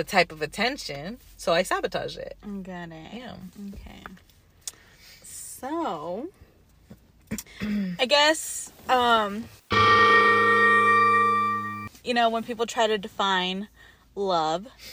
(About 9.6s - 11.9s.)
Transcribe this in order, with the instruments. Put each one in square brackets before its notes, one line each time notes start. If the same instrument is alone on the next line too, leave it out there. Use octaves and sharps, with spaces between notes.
[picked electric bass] G#2 [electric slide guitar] A4 A#4 [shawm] D6 [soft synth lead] A#6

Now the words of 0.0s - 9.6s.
the type of attention. So I sabotage it. got it. Yeah. Okay. So, I guess, um,